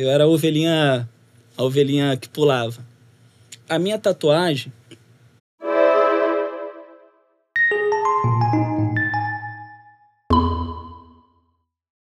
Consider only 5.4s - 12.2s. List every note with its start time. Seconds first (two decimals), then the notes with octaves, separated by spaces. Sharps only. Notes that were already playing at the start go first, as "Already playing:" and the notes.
5.64 E4 G#4 C5 D5 E5
7.56 A#6
7.71 G#4
7.92 A5
8.05 C6
8.24 A#2
8.41 G#5
8.53 D#4
8.79 A2
8.97 A6
9.14 G#5
10.30 E2 B5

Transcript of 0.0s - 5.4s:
Eu era a ovelhinha, a ovelhinha que pulava. A minha tatuagem,